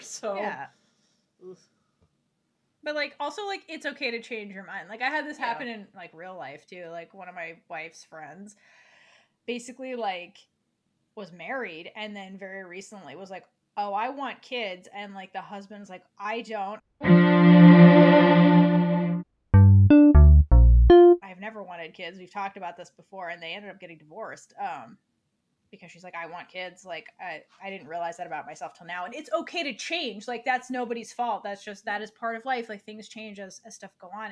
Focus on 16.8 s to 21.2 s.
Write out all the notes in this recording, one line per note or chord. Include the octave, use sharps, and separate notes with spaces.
F3 D4
G2
D4
D2
A#1
F4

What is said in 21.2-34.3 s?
I've never wanted kids. We've talked about this before." And they ended up getting divorced. Um because she's like, I want kids. Like, I, I didn't realize that about myself till now. And it's okay to change. Like, that's nobody's fault. That's just, that is part of life. Like, things change as, as stuff go on.